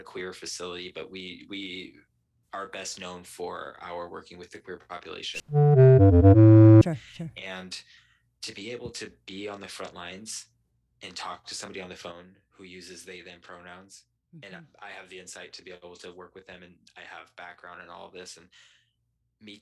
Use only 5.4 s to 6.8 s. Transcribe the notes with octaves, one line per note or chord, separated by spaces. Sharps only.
D3
C3
G2
F2
G2
A2